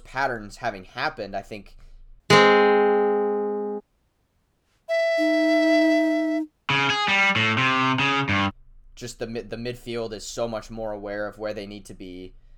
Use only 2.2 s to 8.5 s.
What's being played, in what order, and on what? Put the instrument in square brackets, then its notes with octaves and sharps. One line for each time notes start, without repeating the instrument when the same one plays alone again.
[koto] G#3 C4
[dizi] E5
[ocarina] D#4
[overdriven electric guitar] C#3
G#4
G3
A2
C3
C#3
G2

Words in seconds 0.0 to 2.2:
patterns having happened, I think